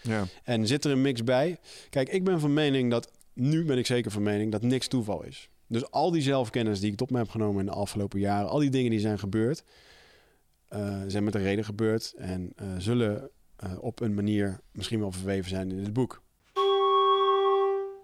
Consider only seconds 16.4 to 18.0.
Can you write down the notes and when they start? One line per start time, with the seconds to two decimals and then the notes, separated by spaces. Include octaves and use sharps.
16.56 G4 C#6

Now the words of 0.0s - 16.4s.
Ja. En zit er een mix bij? Kijk, ik ben van mening dat... nu ben ik zeker van mening dat niks toeval is. Dus al die zelfkennis die ik tot me heb genomen in de afgelopen jaren... al die dingen die zijn gebeurd... eh, zijn met een reden gebeurd... en eh, zullen op een manier misschien wel verweven zijn in het boek.